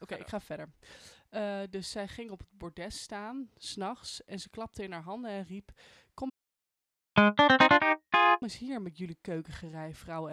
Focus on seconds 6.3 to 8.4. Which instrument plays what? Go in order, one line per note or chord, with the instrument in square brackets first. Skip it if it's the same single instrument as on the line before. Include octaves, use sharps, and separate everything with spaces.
[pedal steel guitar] G#3
D4
C4
C4 D#4
D4 F4
D#4 G4
F4 G#4